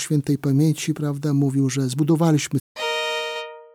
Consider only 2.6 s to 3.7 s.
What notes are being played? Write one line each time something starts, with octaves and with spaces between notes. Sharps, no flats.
A#4 D#5